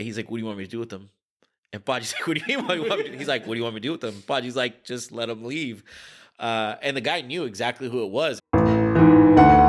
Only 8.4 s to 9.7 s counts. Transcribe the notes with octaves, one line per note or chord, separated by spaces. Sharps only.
A1
G#2 E3
D2 F#5